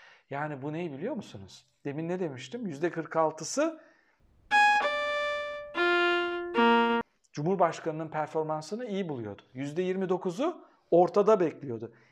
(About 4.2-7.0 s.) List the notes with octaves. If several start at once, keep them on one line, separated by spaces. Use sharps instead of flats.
G#5
D5
F4
A#3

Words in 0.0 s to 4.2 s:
Yani bu neyi biliyor musunuz? Demin ne demiştim? %46'sı